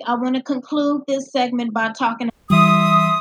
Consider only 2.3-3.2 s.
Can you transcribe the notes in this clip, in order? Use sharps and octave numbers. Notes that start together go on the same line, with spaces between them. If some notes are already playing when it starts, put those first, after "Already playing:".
E3 G3 E5 C6 D#6